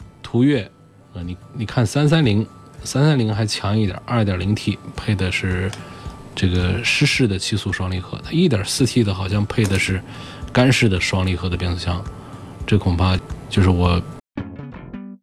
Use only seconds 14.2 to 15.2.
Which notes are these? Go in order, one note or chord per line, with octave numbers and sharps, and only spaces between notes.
F2 G#2 A3 C#4
C#3 B3
F1 B1 D3
G3 B3